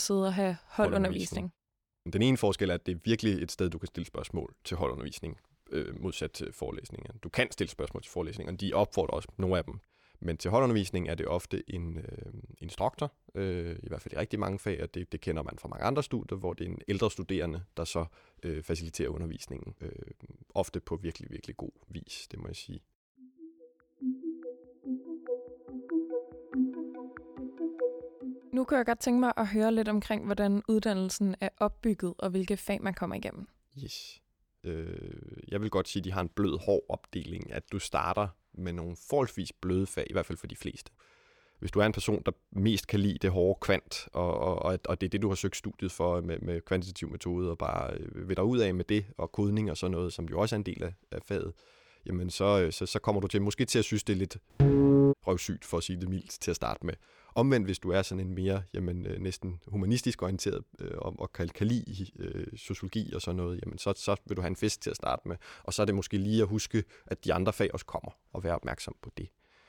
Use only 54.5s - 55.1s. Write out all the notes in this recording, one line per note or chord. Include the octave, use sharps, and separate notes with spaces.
C#3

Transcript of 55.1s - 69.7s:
røvsygt, for at sige det mildt, til at starte med. Omvendt, hvis du er sådan en mere jamen, øh, næsten humanistisk orienteret øh, og kan, kan lide øh, sociologi og sådan noget, jamen så, så vil du have en fest til at starte med. Og så er det måske lige at huske, at de andre fag også kommer, og være opmærksom på det.